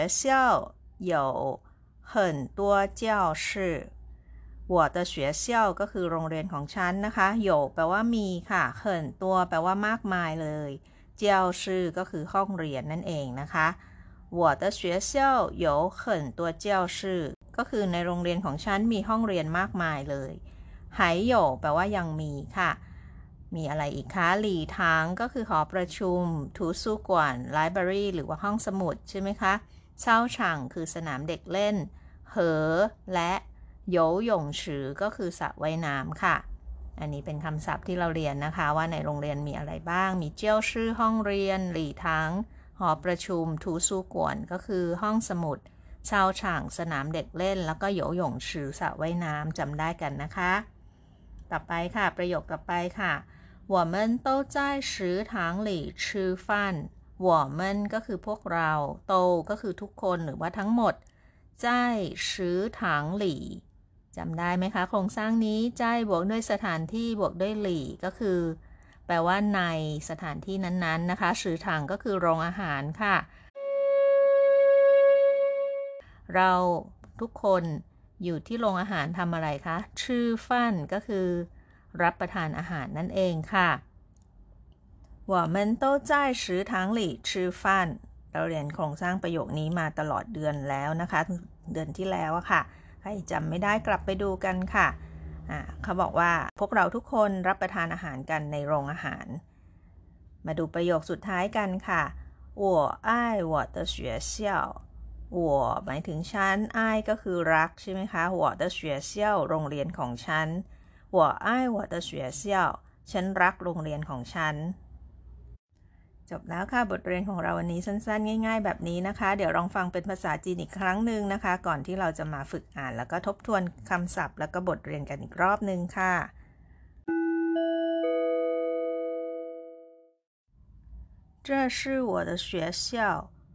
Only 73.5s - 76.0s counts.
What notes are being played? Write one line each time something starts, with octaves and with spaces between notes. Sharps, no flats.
C#5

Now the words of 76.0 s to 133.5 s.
เราทุกคนอยู่ที่โรงอาหารทำอะไรคะ ชื่อฟันก็คือรับประทานอาหารนั่นเองค่ะ我们都在食堂里吃饭เราเรียนโครงสร้างประโยคนี้มาตลอดเดือนแล้วนะคะเดือนที่แล้วอะค่ะใครจำไม่ได้กลับไปดูกันค่ะเขาบอกว่าพวกเราทุกคนรับประทานอาหารกันในโรงอาหารมาดูประโยคสุดท้ายกันค่ะ我爱我的学校我หมายถึงฉัน爱ก็คือรักใช่ไหมคะ我的学校โรงเรียนของฉัน我爱我的学校ฉันรักโรงเรียนของฉันจบแล้วค่ะบทเรียนของเราวันนี้สั้นๆ ง่าย ๆ แบบนี้นะคะ เดี๋ยวลองฟังเป็นภาษาจีนอีกครั้งหนึ่งนะคะ ก่อนที่เราจะมาฝึกอ่าน แล้วก็ทบทวนคำศัพท์ แล้วก็บทเรียนกันอีกรอบหนึ่งค่ะ这是我的学校